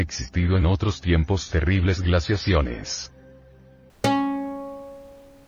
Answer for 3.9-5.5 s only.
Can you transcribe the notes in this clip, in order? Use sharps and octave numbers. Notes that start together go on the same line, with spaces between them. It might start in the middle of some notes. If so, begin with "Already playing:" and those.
C#4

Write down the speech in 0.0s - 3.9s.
existido en otros tiempos terribles glaciaciones.